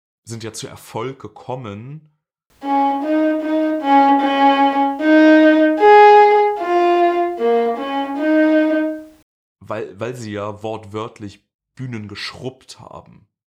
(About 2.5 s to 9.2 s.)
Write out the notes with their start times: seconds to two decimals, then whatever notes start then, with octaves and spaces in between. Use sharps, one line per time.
2.63 C#4
3.03 D#4
3.42 D#4
3.82 C#4
4.21 C#4
5.01 D#4
5.79 G#4
6.59 F4
7.38 A#3
7.77 C#4
8.17 D#4